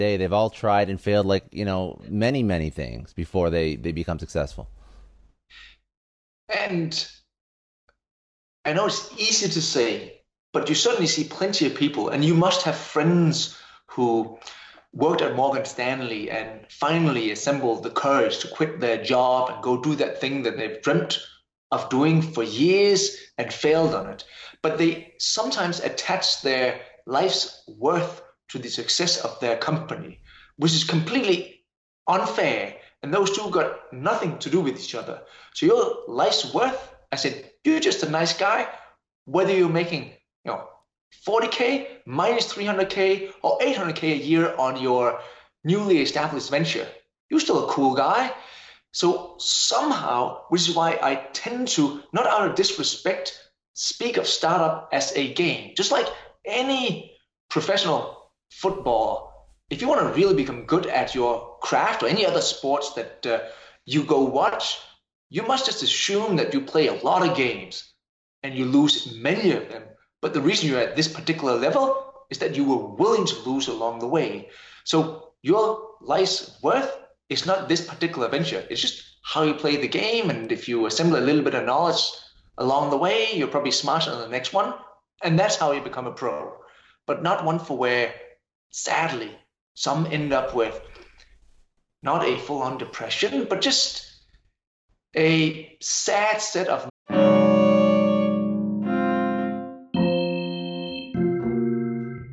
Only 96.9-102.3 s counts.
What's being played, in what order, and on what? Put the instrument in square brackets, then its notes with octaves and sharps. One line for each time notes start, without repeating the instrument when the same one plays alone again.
[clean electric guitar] G#2 C#3 F#3 [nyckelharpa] C#5 D5
[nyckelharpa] C4 F4
[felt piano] F3 C5 A#5 [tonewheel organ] C4
[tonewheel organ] C3 [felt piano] F3 F4
[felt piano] A#3 F4 F#4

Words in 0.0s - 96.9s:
day, they've all tried and failed like, you know, many, many things before they, they become successful. And I know it's easy to say, but you certainly see plenty of people, and you must have friends who worked at Morgan Stanley and finally assembled the courage to quit their job and go do that thing that they've dreamt of doing for years and failed on it. But they sometimes attach their life's worth to the success of their company, which is completely unfair. And those two got nothing to do with each other. So your life's worth, I said, you're just a nice guy, whether you're making, you know, 40k minus 300k or 800k a year on your newly established venture. You're still a cool guy. So somehow, which is why I tend to, not out of disrespect, speak of startup as a game. Just like any professional football, if you want to really become good at your craft or any other sports that uh, you go watch, you must just assume that you play a lot of games and you lose many of them. But the reason you're at this particular level is that you were willing to lose along the way. So your life's worth is not this particular venture. It's just how you play the game. And if you assemble a little bit of knowledge along the way, you're probably smarter on the next one. And that's how you become a pro. But not one for where, sadly, some end up with not a full on depression, but just a sad set of